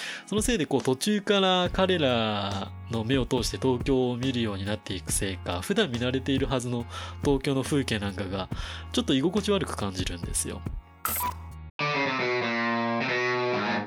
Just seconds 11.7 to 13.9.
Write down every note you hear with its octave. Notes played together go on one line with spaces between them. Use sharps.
D3
C#3
C3
B2
A#2
C3
B2
G#2
A#2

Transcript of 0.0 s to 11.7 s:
そのせいでこう途中から彼らの目を通して東京を見るようになっていくせいか、普段見慣れているはずの東京の風景なんかが、ちょっと居心地悪く感じるんですよ。